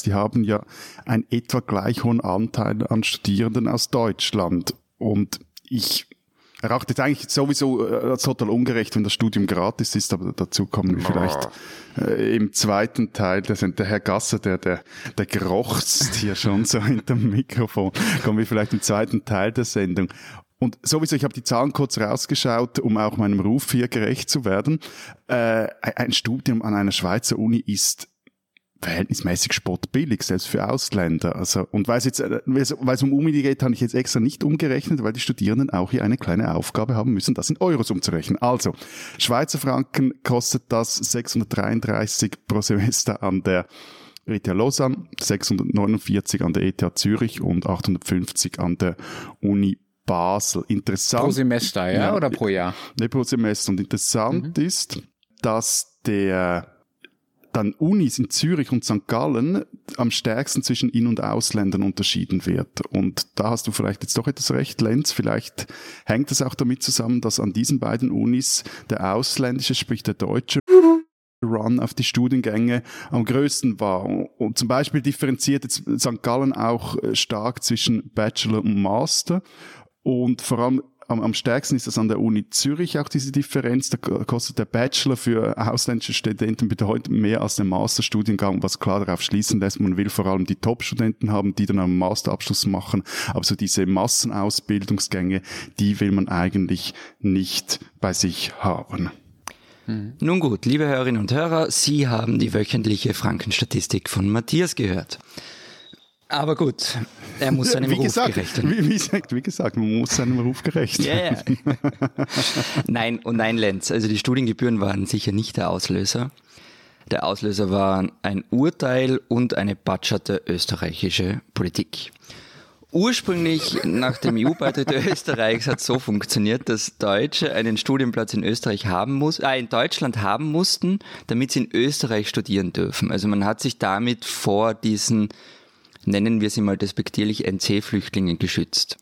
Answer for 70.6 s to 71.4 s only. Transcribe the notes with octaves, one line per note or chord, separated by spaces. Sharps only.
F#4
E4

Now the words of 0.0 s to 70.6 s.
die haben ja einen etwa gleich hohen Anteil an Studierenden aus Deutschland. Und ich erachte es eigentlich sowieso äh, als total ungerecht, wenn das Studium gratis ist, aber dazu kommen wir vielleicht äh, im zweiten Teil. Sind der Herr Gasser, der, der, der gerochzt hier schon so hinterm Mikrofon. Kommen wir vielleicht im zweiten Teil der Sendung. Und sowieso, ich habe die Zahlen kurz rausgeschaut, um auch meinem Ruf hier gerecht zu werden. Äh, ein Studium an einer Schweizer Uni ist verhältnismäßig spottbillig, selbst für Ausländer. Also, und weil es jetzt, äh, weil es um Uni geht, habe ich jetzt extra nicht umgerechnet, weil die Studierenden auch hier eine kleine Aufgabe haben müssen, das in Euros umzurechnen. Also, Schweizer Franken kostet das 633 pro Semester an der ETH Lausanne, 649 an der ETH Zürich und 850 an der Uni Basel. Interessant. Pro Semester, ja, ja oder pro Jahr? Ne, pro Semester. Und interessant mhm. ist, dass der dann Unis in Zürich und St. Gallen am stärksten zwischen In- und Ausländern unterschieden wird. Und da hast du vielleicht jetzt doch etwas recht, Lenz. Vielleicht hängt es auch damit zusammen, dass an diesen beiden Unis der ausländische, sprich der deutsche